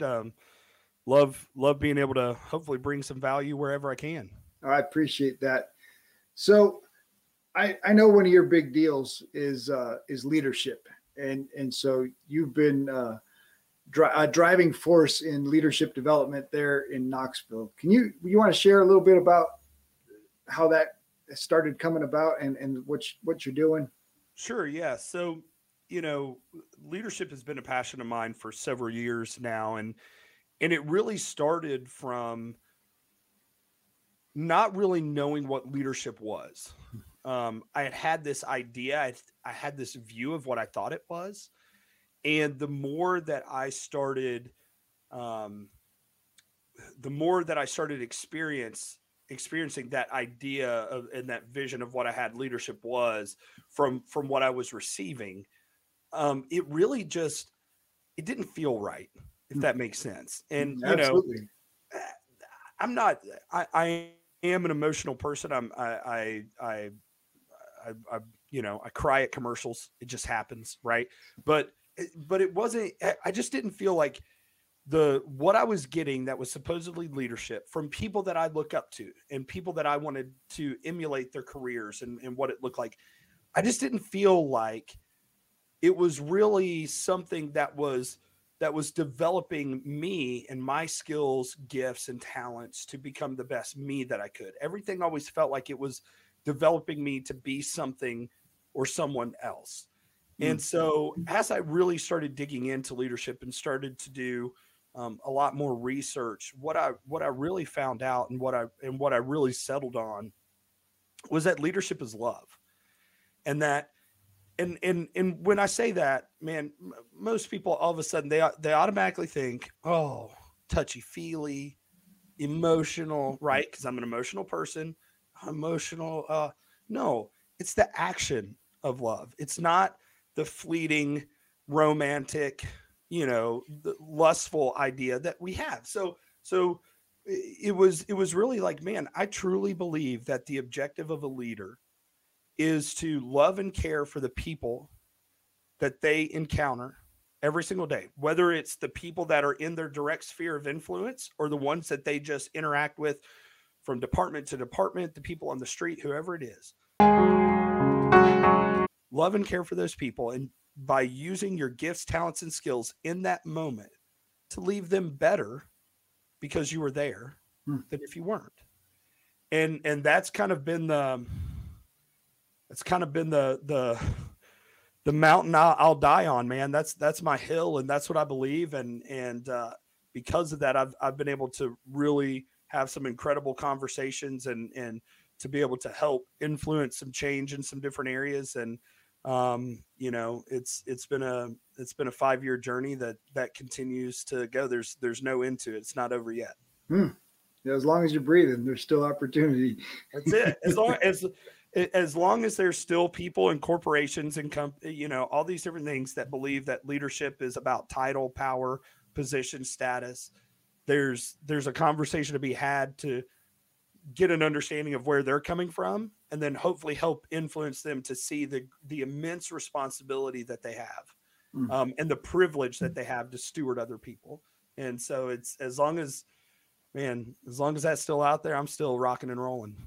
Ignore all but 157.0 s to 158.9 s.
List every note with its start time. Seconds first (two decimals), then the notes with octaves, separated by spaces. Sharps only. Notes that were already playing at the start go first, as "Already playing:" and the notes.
Already playing: D#2 G#3 G#4
157.17 F#3
157.48 F#3
157.80 C#3
158.12 F#3 G#3 F#4
158.43 F#3 G#3 F#4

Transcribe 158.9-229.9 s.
Love and care for those people. And by using your gifts, talents, and skills in that moment to leave them better because you were there hmm. than if you weren't. And and that's kind of been the that's kind of been the the the mountain I'll, I'll, die on, man. That's that's my hill, and that's what I believe. And and uh, because of that, I've I've been able to really have some incredible conversations and and to be able to help influence some change in some different areas. And um, you know, it's it's been a it's been a five year journey that that continues to go. There's there's no end to it. It's not over yet. Hmm. Yeah, as long as you're breathing, there's still opportunity. That's it. As long as as long as there's still people and corporations and com- you know all these different things that believe that leadership is about title power position status there's there's a conversation to be had to get an understanding of where they're coming from and then hopefully help influence them to see the the immense responsibility that they have mm. um, and the privilege that they have to steward other people. And so it's as long as man as long as that's still out there i'm still rocking and rolling.